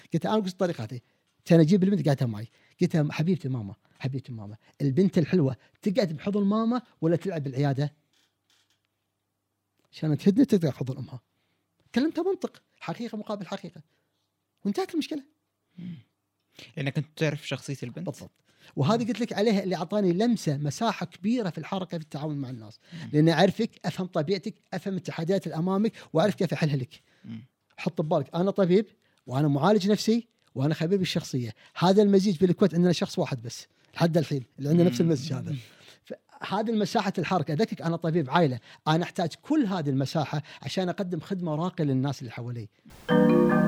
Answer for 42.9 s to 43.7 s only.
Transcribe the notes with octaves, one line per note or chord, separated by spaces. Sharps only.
E3 G3 A#3 D4 B4
F4
E3 G3 A#3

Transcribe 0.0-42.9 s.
قلت أنا قلت طريقتي كان أجيب البنت. قاعدة معي قلت حبيبتي ماما حبيبتي ماما. البنت الحلوة تقعد بحضن ماما ولا تلعب بالعيادة؟ عشان تهدني تقدر بحضن امها كلمتها منطق حقيقة مقابل حقيقة. وانتهت المشكلة. لأنك كنت تعرف شخصية البنت. بالضبط. وهذه قلت لك عليها اللي أعطاني لمسة مساحة كبيرة في الحركة في التعامل مع الناس. لأني أعرفك أفهم طبيعتك أفهم التحديات اللي امامك وأعرف كيف أحلها لك. حط ببالك أنا طبيب وأنا معالج نفسي وأنا خبير بالشخصيه هذا المزيج بالكويت عندنا شخص واحد بس لحد الحين اللي عنده نفس المزج هذا. هذه المساحة الحركة أذكرك أنا طبيب عائلة أنا أحتاج كل هذه المساحة عشان أقدم خدمة راقية للناس اللي حوالي.